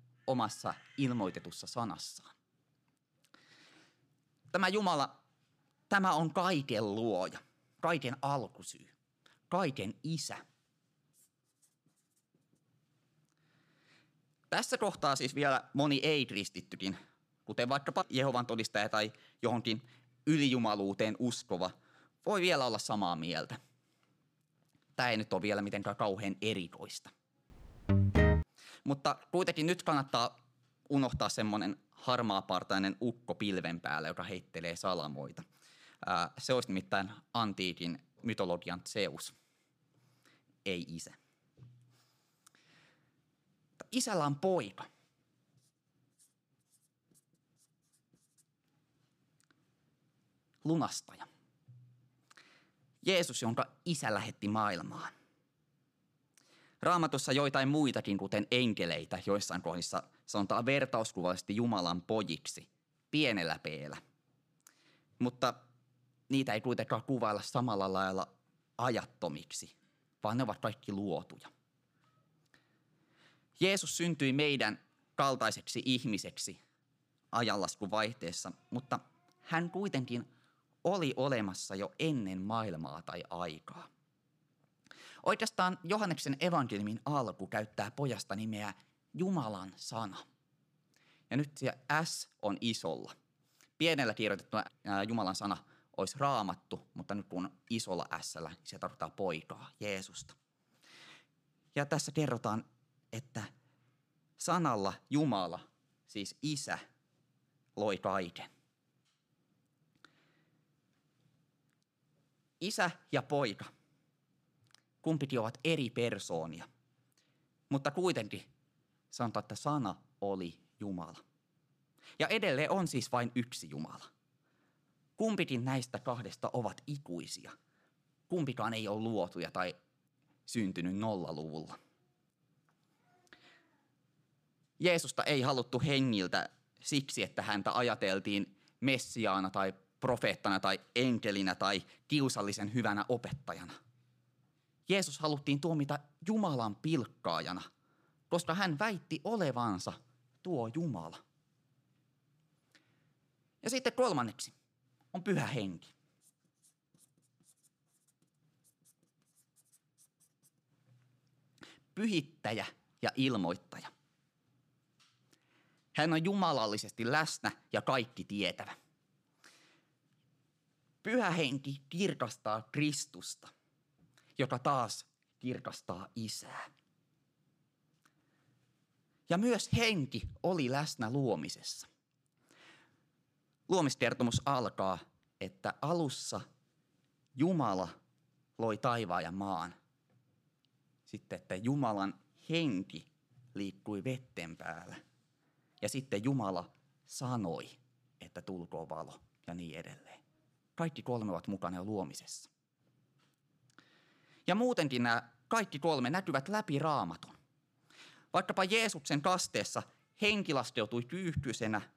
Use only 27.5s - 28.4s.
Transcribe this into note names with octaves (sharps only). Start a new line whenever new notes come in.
G2
D#2 G#2 D#3 D#5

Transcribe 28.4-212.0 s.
Mutta kuitenkin nyt kannattaa unohtaa semmoinen harmaapartainen ukko pilven päällä, joka heittelee salamoita. se olisi nimittäin antiikin mytologian Zeus, ei isä. Isällä on poika. Lunastaja. Jeesus, jonka isä lähetti maailmaan. Raamatussa joitain muitakin, kuten enkeleitä, joissain kohdissa sanotaan vertauskuvallisesti Jumalan pojiksi, pienellä peellä. Mutta niitä ei kuitenkaan kuvailla samalla lailla ajattomiksi, vaan ne ovat kaikki luotuja. Jeesus syntyi meidän kaltaiseksi ihmiseksi ajanlaskun vaihteessa, mutta hän kuitenkin oli olemassa jo ennen maailmaa tai aikaa. Oikeastaan Johanneksen evankeliumin alku käyttää pojasta nimeä Jumalan sana. Ja nyt se S on isolla. Pienellä kirjoitettuna Jumalan sana olisi raamattu, mutta nyt kun isolla S, niin se tarkoittaa poikaa, Jeesusta. Ja tässä kerrotaan, että sanalla Jumala, siis isä, loi kaiken. Isä ja poika– kumpikin ovat eri persoonia. Mutta kuitenkin sanotaan, että sana oli Jumala. Ja edelleen on siis vain yksi Jumala. Kumpikin näistä kahdesta ovat ikuisia. Kumpikaan ei ole luotuja tai syntynyt nollaluvulla. Jeesusta ei haluttu hengiltä siksi, että häntä ajateltiin messiaana tai profeettana tai enkelinä tai kiusallisen hyvänä opettajana. Jeesus haluttiin tuomita Jumalan pilkkaajana, koska hän väitti olevansa tuo Jumala. Ja sitten kolmanneksi on pyhä henki. Pyhittäjä ja ilmoittaja. Hän on jumalallisesti läsnä ja kaikki tietävä. Pyhä henki kirkastaa Kristusta, joka taas kirkastaa isää. Ja myös henki oli läsnä luomisessa. Luomiskertomus alkaa, että alussa Jumala loi taivaan ja maan. Sitten, että Jumalan henki liikkui vetten päällä. Ja sitten Jumala sanoi, että tulkoon valo ja niin edelleen. Kaikki kolme ovat mukana luomisessa. Ja muutenkin nämä kaikki kolme näkyvät läpi raamatun. Vaikkapa Jeesuksen kasteessa henki laskeutui kyyhkyisenä